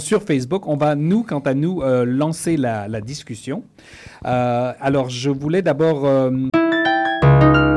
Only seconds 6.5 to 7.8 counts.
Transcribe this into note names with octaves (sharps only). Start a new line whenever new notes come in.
E4
A6
G5
G#6
C#2
D#4
F6